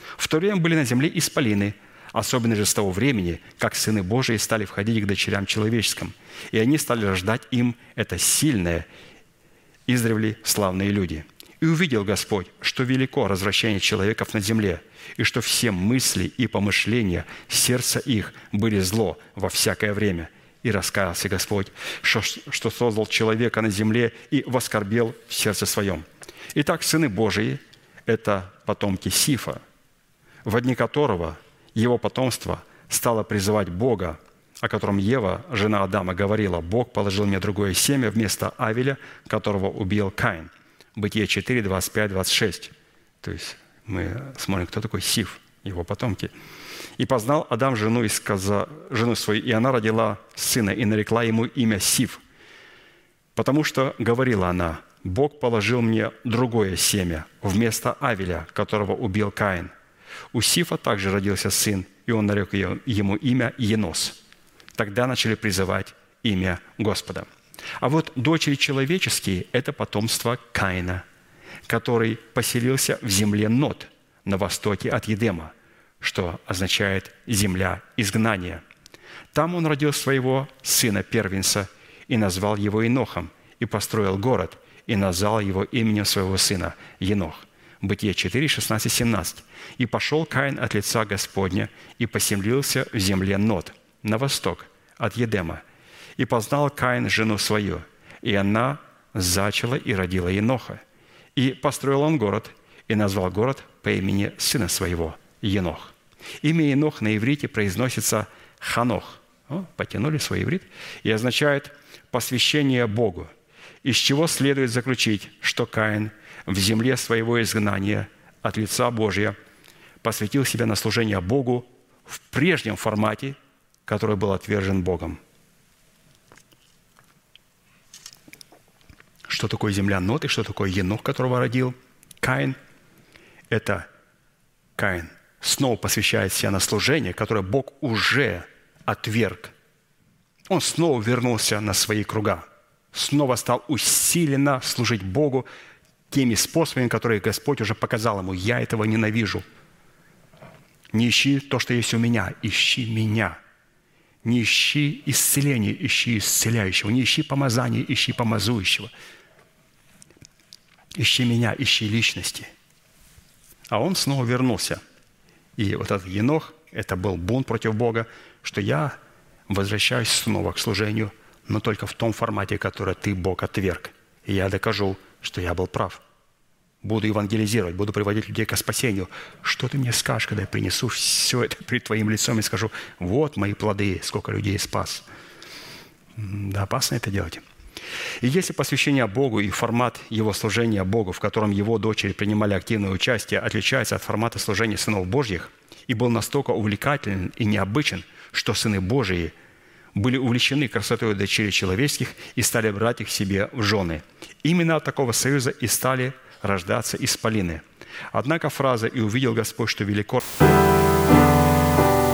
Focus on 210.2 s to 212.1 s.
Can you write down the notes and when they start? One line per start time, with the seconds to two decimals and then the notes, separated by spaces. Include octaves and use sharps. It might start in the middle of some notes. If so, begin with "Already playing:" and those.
210.40 E2 D3 G3 B3 E4
211.08 E2 D3 B3 D4
211.77 B2 B3 D4 G4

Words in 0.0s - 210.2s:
В то время были на земле исполины– особенно же с того времени, как сыны Божии стали входить к дочерям человеческим, и они стали рождать им это сильное, издревле славные люди. И увидел Господь, что велико развращение человеков на земле, и что все мысли и помышления сердца их были зло во всякое время. И раскаялся Господь, что, что создал человека на земле и воскорбел в сердце своем. Итак, сыны Божии– это потомки Сифа, в дни которого– его потомство стало призывать Бога, о котором Ева, жена Адама, говорила, «Бог положил мне другое семя вместо Авеля, которого убил Каин». Бытие 4, 25, 26. То есть мы смотрим, кто такой Сив, его потомки. «И познал Адам жену, и сказа, жену свою, и она родила сына, и нарекла ему имя Сив, потому что говорила она, Бог положил мне другое семя вместо Авеля, которого убил Каин. У Сифа также родился сын, и он нарек ему имя Енос. Тогда начали призывать имя Господа. А вот дочери человеческие– это потомство Каина, который поселился в земле Нот на востоке от Едема, что означает «земля изгнания». Там он родил своего сына первенца и назвал его Инохом, и построил город, и назвал его именем своего сына Енох. Бытие 4, 16, 17. «И пошел Каин от лица Господня и поселился в земле Нот, на восток, от Едема. И познал Каин жену свою, и она зачала и родила Еноха. И построил он город, и назвал город по имени сына своего, Енох. Имя Енох на иврите произносится Ханох, О, потянули свой иврит. И означает посвящение Богу. Из чего следует заключить, что Каин в земле своего изгнания от лица Божия посвятил себя на служение Богу в прежнем формате, который был отвержен Богом. Что такое земля Нот и что такое Енох, которого родил Каин? Это Каин снова посвящает себя на служение, которое Бог уже отверг. Он снова вернулся на свои круга, снова стал усиленно служить Богу теми способами, которые Господь уже показал ему. Я этого ненавижу. Не ищи то, что есть у меня, ищи меня. Не ищи исцеления, ищи исцеляющего. Не ищи помазания, ищи помазующего. Ищи меня, ищи личности. А он снова вернулся. И вот этот Енох, это был бунт против Бога, что я возвращаюсь снова к служению, но только в том формате, который ты, Бог, отверг. И я докажу, что я был прав. Буду евангелизировать, буду приводить людей к спасению. Что ты мне скажешь, когда я принесу все это перед твоим лицом и скажу, вот мои плоды, сколько людей спас. Да, опасно это делать. И если посвящение Богу и формат его служения Богу, в котором его дочери принимали активное участие, отличается от формата служения сынов Божьих и был настолько увлекателен и необычен, что сыны Божии были увлечены красотой дочерей человеческих и стали брать их себе в жены. Именно от такого союза и стали рождаться исполины. Однако фраза «И увидел Господь, что велико